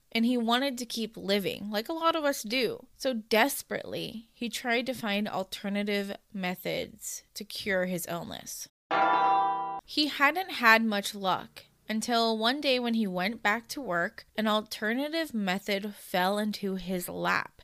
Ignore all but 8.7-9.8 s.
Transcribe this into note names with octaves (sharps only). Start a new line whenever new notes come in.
E3 G3 A#3 G4
A4
G4
G4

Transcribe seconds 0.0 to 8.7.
and he wanted to keep living, like a lot of us do. So desperately, he tried to find alternative methods to cure his illness.